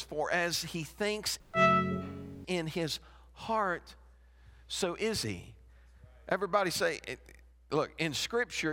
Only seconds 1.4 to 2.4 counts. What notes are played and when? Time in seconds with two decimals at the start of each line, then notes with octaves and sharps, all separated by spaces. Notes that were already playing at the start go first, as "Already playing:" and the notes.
1.54 F#2 C#3 F#3 A3 C#4 E5
1.89 G#3 C#4 G#4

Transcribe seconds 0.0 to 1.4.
For as he thinks